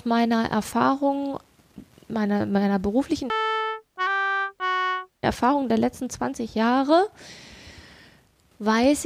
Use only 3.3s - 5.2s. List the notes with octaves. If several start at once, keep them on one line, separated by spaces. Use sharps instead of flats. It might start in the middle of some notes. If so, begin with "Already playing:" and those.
Already playing: A4
F#4
G4
F#4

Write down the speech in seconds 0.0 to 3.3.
meiner Erfahrung, meiner, meiner beruflichen